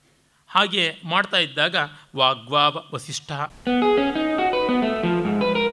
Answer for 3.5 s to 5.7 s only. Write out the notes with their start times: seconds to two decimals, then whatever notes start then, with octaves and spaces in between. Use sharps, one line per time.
3.67 B3
3.82 G#4
3.97 C#4
4.15 D#4
4.38 F#4
4.53 B4
4.69 B3
4.82 A3
5.03 F3
5.25 G#2
5.41 B4
5.55 A#4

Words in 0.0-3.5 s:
ಹಾಗೆ ಮಾಡ್ತಾ ಇದ್ದಾಗ ವಾಗ್ವಾವ ವಸಿಷ್ಠ,